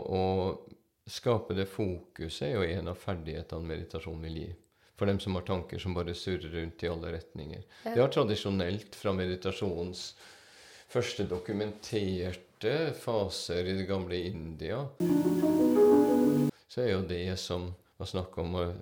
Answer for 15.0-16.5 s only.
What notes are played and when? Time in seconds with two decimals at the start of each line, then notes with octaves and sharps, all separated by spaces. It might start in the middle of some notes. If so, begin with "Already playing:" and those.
Already playing: F3 D#4
15.09 D4
15.25 F#4
15.42 D#4
15.59 B3
15.75 G#4
15.91 D4
16.08 B3
16.25 D3